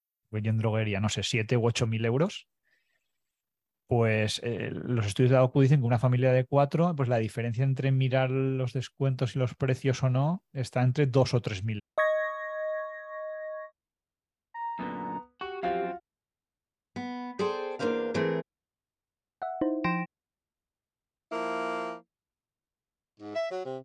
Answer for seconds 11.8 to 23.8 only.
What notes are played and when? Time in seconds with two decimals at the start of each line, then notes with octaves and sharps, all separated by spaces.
11.98 D#5 C#6 G#6 A#6
14.54 A#5
14.79 F#2 A#2 D3 B3
15.41 F#4 G4 C#6
15.63 F#2 F3 C4 F4 F#4 F5
16.96 B3
17.39 G#4 A4 C5 D5 G5
17.79 E2 E3 A#3 D4 C5 F5
18.14 E3 A3 C4 G#4 A#4
19.42 E5 F#5
19.61 D#4 E4 C5
19.84 F3 G5 C6 A#6 D7 E7
21.32 F3 A#3 E4
23.19 G#2
23.35 E5
23.50 F#3
23.64 C3